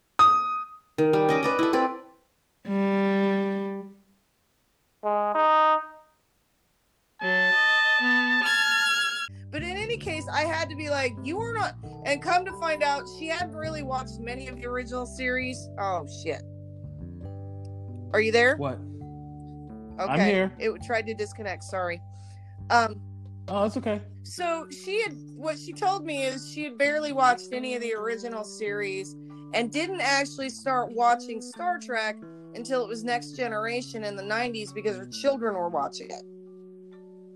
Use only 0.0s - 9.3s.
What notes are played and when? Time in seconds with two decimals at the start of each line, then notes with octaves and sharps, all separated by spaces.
0.19 D#6
0.98 D#3
1.13 G3
1.29 C#4 D#5 D6
1.43 B4 D5 D#5
1.59 E4 A4
1.73 C4 B4 D5
2.68 G3
5.04 G#3
5.34 D#4
7.22 F#3 A5
7.53 D#5
8.00 B3
8.42 F6 G#6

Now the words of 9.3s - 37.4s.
but in any case, I had to be like, you were not. And come to find out, she hadn't really watched many of the original series. Oh shit! Are you there? What? Okay. I'm here. It tried to disconnect. Sorry. Um. Oh, that's okay. So she had what she told me is she had barely watched any of the original series and didn't actually start watching Star Trek until it was Next Generation in the 90s because her children were watching it.